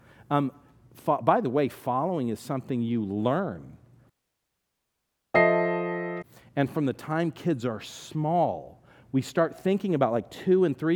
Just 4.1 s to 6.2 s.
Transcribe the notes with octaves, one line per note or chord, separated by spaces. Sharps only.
F3 A4 D#5 E5 C7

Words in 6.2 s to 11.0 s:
And from the time kids are small, we start thinking about like two and three